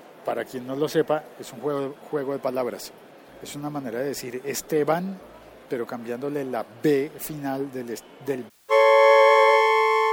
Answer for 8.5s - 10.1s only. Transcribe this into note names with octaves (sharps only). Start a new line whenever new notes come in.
A4 C#5 C6 C#6